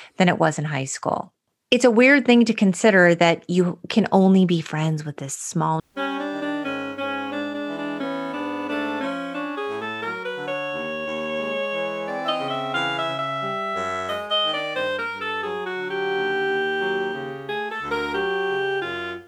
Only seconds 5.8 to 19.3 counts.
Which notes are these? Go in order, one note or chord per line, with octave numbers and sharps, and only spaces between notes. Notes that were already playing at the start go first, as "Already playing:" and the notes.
G3 C#4
D4
D#3
D4
G#2 C#4
G#2 C#4
G#3 D4
D4
E3
D4
B3 C#4
G#2 D4
A3 D4
F3 C#4
C#4 D4
G#4
A2
A4
F#3 A#4
B4
D3
C#5
D#2
D#2
G#3
E3
C4 D5
E5
D#5
C#3
E5
E3 F5
E5
C#3
E5
G3
F#2
G#3 D#5
D#5
D#3
D5
G2 C5
A#4
G2
A4
F#3 G#4
F#4
D3
G4
D#2
D#2
F#3
C#3
A3 G#4
A4
D2
A#4
F#3 G4
C#3
F#2 F4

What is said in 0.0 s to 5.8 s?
than it was in high school it's a weird thing to consider that you can only be friends with this small,